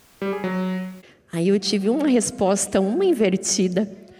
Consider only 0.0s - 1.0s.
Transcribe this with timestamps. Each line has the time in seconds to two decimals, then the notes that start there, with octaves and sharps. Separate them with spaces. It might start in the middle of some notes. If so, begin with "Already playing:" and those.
0.22 G3
0.33 G#4
0.44 F#3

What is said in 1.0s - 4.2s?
Aí eu tive uma resposta, uma invertida,